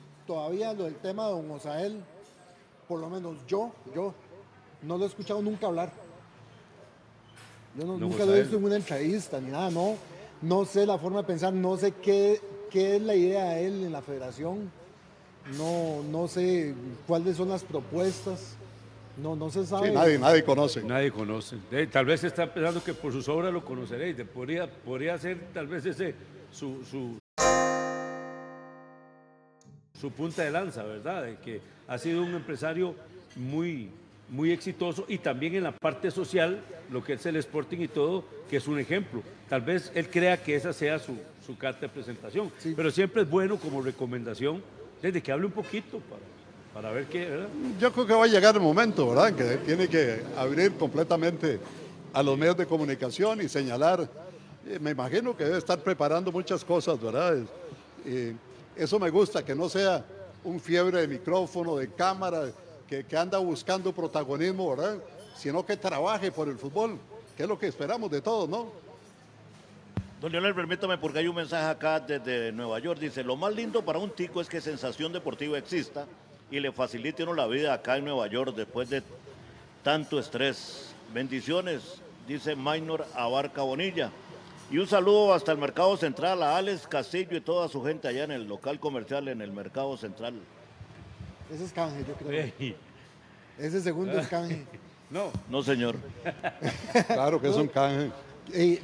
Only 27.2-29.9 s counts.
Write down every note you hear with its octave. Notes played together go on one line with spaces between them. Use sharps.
D#3 C4 F4